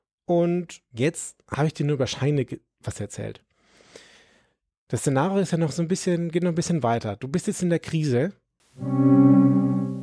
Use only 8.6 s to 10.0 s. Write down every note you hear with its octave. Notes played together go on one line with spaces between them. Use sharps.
C3 G3 C#4